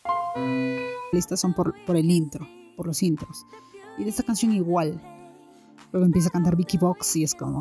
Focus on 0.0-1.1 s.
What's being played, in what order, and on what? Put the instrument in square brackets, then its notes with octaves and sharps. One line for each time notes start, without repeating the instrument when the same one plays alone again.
[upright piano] F5 C6
[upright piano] C3 [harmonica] B4
[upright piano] D#7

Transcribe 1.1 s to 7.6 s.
lista son por, por el intro, por los intros. Y de esta canción igual. Luego empieza a cantar Vicky Box y es como